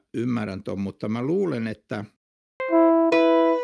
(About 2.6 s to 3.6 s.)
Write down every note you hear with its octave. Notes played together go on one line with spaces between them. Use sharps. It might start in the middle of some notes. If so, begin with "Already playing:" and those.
Already playing: C5
E4
E4 B4